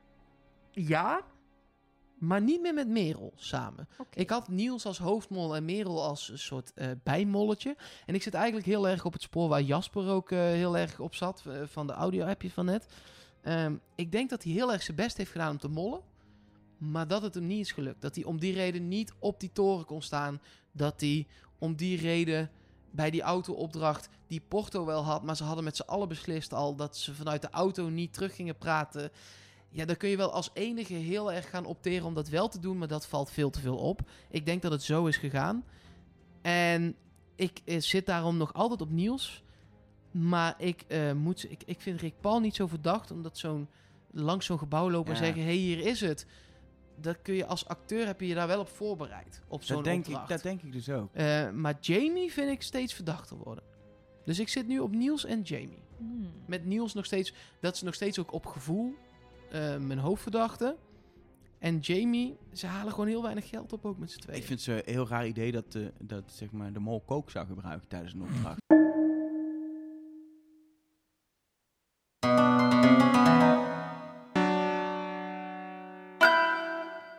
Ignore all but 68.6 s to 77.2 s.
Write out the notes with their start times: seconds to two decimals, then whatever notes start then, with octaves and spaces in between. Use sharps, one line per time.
68.71 D#4 D#5
72.23 B2
72.37 D4
72.59 C6
72.71 B2
72.83 C3
73.00 C#4
73.14 B3
73.26 E3
73.40 D#4
74.35 F#3 D4
76.21 E4 F#6 G6